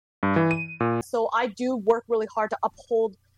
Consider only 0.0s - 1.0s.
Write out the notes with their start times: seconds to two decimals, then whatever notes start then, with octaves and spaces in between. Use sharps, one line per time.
0.23 G2
0.36 E3
0.51 D#7
0.80 A#2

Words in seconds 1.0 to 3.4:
so i do work really hard to uphold